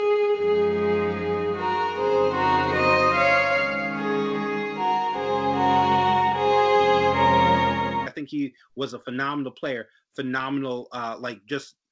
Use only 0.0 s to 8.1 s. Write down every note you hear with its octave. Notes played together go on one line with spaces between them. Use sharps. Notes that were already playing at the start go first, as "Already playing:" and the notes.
Already playing: G#4
F#2 F3 G#3 D#4 G#4
G#4
G#4
F#4 A#4
F2 C#3 F#3 C4 D#4 G#4 C5
F#4 A#4
C5 D#5
C#5 F5
D#3 G#3 C#4
G#4
G#4
F#4 A#4
F#2 C#3 G#3 C#4 G#4 C5
F#4 A#4
G#4 C5
F2 C3 F3 G#3 C#4
A#4 C#5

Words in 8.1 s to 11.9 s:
I think he was a phenomenal player, phenomenal, uh, like just